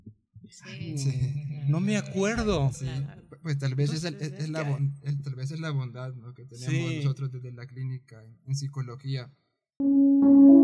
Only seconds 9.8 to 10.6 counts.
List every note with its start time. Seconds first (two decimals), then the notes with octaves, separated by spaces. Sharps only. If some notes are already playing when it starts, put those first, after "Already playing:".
Already playing: C#4
10.22 C#4
10.48 E4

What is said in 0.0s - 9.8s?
Sí. Sí. No me acuerdo. Pues tal vez, es, el- Entonces, es- es la, bon- el- tal vez es la bondad ¿no? que tenemos Sí. nosotros desde la clínica en, en psicología,